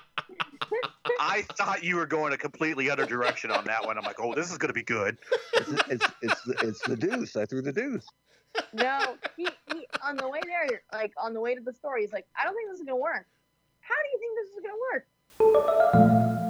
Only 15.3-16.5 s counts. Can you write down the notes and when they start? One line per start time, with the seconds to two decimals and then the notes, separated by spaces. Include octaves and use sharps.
15.40 A4
15.55 D5
15.68 E5
15.80 F5
15.93 A#2 F3 A3 F5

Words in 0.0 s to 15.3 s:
I thought you were going a completely other direction on that one. I'm like, oh, this is going to be good. It's it's it's the, it's the deuce. I threw the deuce. No. He, he on the way there, like on the way to the store, he's like, I don't think this is gonna work. How do you think this is gonna work?